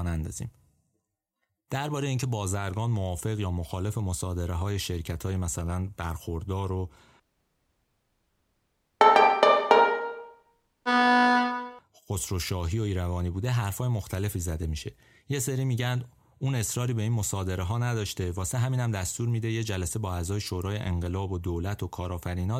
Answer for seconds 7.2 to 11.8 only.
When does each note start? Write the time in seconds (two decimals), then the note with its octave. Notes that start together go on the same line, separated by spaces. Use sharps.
9.01 A4
9.16 G4
9.43 D5
9.71 A#4
10.87 B3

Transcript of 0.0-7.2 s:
نندازیم. درباره اینکه بازرگان موافق یا مخالف مصادره های شرکت های مثلا برخوردار و